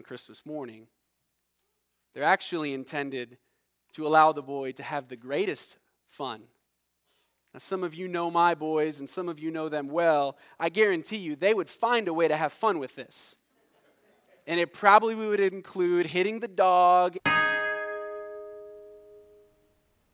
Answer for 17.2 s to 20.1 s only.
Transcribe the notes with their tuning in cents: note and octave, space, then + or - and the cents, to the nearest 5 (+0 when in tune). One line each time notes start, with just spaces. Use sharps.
D#4 +0 G#4 +0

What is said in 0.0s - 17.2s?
Christmas morning. They're actually intended to allow the boy to have the greatest fun. Now, some of you know my boys, and some of you know them well. I guarantee you they would find a way to have fun with this. And it probably would include hitting the dog